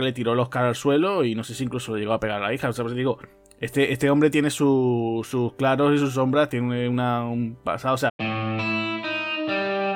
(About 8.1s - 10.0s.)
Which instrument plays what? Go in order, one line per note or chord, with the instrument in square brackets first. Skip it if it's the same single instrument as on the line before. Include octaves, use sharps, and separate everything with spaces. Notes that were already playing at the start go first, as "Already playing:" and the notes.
[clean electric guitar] A2
E4
D#4
G3